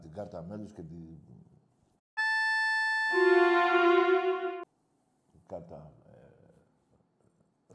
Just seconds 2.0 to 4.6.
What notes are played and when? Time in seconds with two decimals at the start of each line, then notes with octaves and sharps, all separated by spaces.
2.18 A5
3.12 F4 F#4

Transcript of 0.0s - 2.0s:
την κάρτα μέλους και την